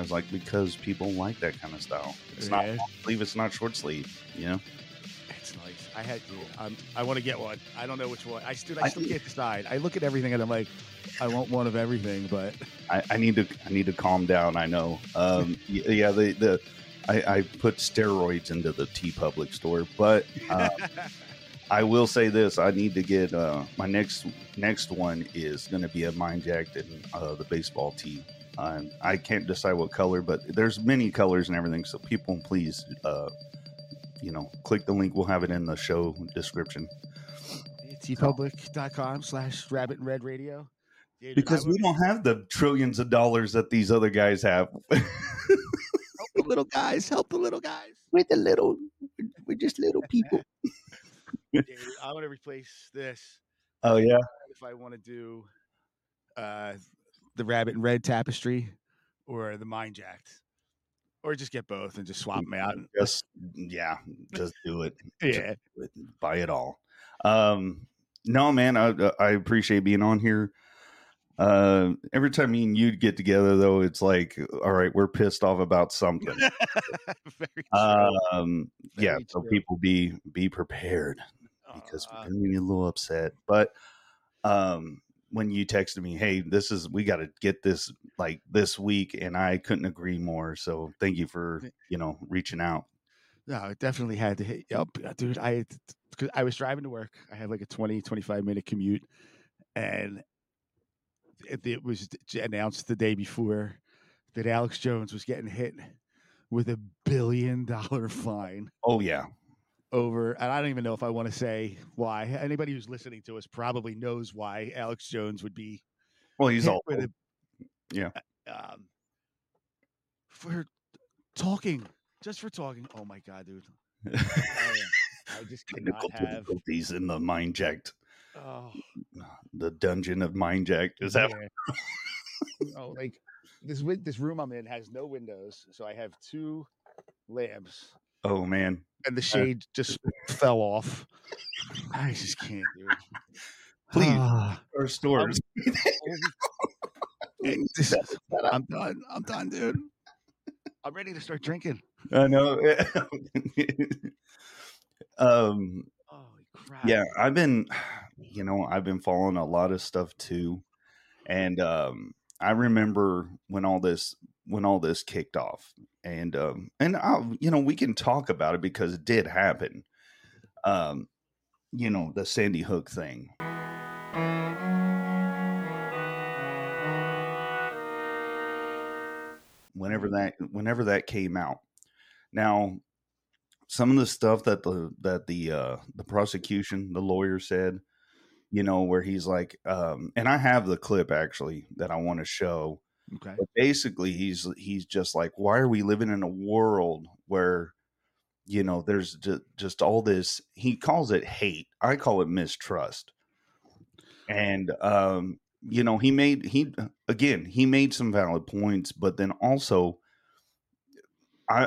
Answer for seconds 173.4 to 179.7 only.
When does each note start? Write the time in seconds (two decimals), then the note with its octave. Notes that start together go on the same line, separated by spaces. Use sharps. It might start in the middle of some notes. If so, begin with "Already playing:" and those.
Already playing: B2 E3 G#3 B3
174.13 B2 E3 A#3 C#4
174.57 F#3
175.03 F#3
175.32 F#3
175.62 E3
175.91 D#3 E3 B3 F#4
176.37 C#3
176.80 D#3
177.71 B2 A#3 D#4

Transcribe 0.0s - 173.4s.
I was like, because people like that kind of style. It's not Yeah. long sleeve, it's not short sleeve. You know, It's nice. I had. Um, I want to get one. I don't know which one. I still. I I- still can't decide. I look at everything and I'm like, I want one of everything, but I, I need to, I need to calm down. I know. Um, yeah, the the, I, I put steroids into the TeePublic store, but uh, I will say this: I need to get uh, my next next one is going to be a mind jacked and uh, the baseball tee. Uh, I can't decide what color, but there's many colors and everything. So people, please, uh, you know, click the link. We'll have it in the show description. teepublic.com slash rabbit in red radio. Dude, because we don't have the trillions of dollars that these other guys have. help the little guys, help the little guys. we're the little, we're just little people. Dude, I want to replace this Oh yeah, if I want to do uh, the rabbit in red tapestry or the mind jacked, or just get both and just swap them out. just yeah, just do it. Yeah, Do it. buy it all. Um, no, man, I I appreciate being on here. Uh, every time me and you get together, though, it's like, all right, we're pissed off about something. very true. um, yeah, Very so people be be prepared because Uh, we're gonna be a little upset. But um, when you texted me, hey, this is we got to get this like this week, and I couldn't agree more. So thank you for you know reaching out. No, it definitely had to hit. Yep, dude. I because I was driving to work. I had like a 20, 25 minute commute, and it, it was announced the day before that Alex Jones was getting hit with a billion dollar fine Oh yeah, over. And I don't even know if I want to say why. Anybody who's listening to us probably knows why Alex Jones would be well he's all a yeah. um, for talking, just for talking. Oh my god, dude! I, I just cannot have. difficulties in the mind jacked, Oh, the dungeon of mind jacked. Is that yeah. oh, like this this room I'm in has no windows, so I have two lamps, oh man? and the shade just fell off. I just can't do it. Please. Ah, Our stores. I'm done. I'm done, dude. I'm ready to start drinking. I know. um. Crap! yeah i've been you know i've been following a lot of stuff too and um i remember when all this when all this kicked off and um and i you know we can talk about it because it did happen. Um you know the sandy hook thing